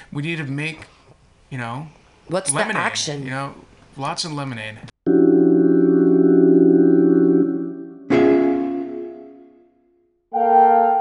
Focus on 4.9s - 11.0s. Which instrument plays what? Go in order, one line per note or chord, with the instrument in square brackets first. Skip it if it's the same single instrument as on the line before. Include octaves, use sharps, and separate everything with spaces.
[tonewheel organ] F3 C#4 D4 E4 F#4 G4
[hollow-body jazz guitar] B3 C#4 F4 G#4 E5 F5
[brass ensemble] A#3 A4 F5 G5